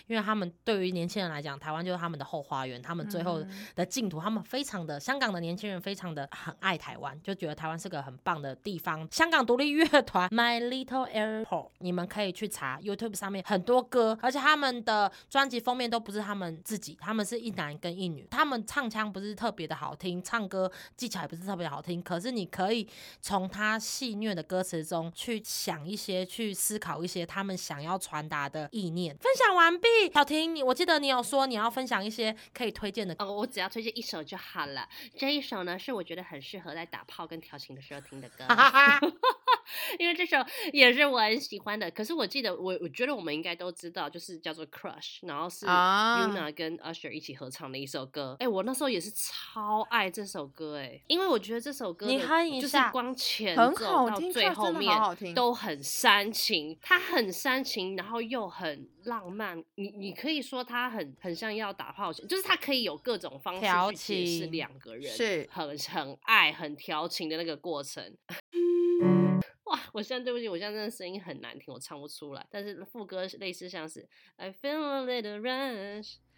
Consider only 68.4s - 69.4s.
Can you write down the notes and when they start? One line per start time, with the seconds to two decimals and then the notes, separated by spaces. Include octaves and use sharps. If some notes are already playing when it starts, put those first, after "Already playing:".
68.54 F4
69.00 D3 F#3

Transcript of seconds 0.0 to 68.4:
因为他们对于年轻人来讲，台湾就是他们的后花园，他们最后的净土，他们非常的香港的年轻人非常的很爱台湾，就觉得台湾是个很棒的地方。香港独立乐团 My Little Airport，你们可以去查 YouTube 上面很多歌，而且他们的专辑封面都不是他们自己，他们是一男跟一女，他们唱腔不是特别的好听，唱歌技巧也不是特别好听，可是你可以 从他戏谑的歌词中去想一些，去思考一些他们想要传达的意念。分享完毕，小婷，你我记得你有说你要分享一些可以推荐的歌，哦，我只要推荐一首就好了。这一首呢，是我觉得很适合在打炮跟调情的时候听的歌。因为这首也是我很喜欢的。可是我记得我我觉得我们应该都知道，就是叫做《Crush》，然后是啊 Yuna 跟 Usher 一起合唱的一首歌。哎、我那时候也是超爱这首歌，哎，因为我觉得这首歌你的就是哼一下光前很奏到最后面都很煽情，它很煽情，然后又很浪漫。你你可以说它很很像要打炮，就是它可以有各种方式去解释情两个人是很很爱、很调情的那个过程。